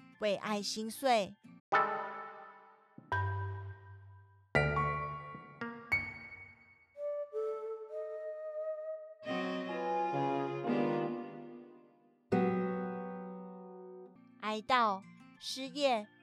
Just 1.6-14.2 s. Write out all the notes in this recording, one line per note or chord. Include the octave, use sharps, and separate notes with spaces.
G3 G#3 A4
G2 G6
D2 F6 B6 D7
C#6
A#3
C#7
D5
A4
D#5
F#3 C4 D#5
F4 B4 G#5
C#3 G#4
D#3 G#3 A#3 B3 D4 F4 G4
F#3 B3 F#4 G4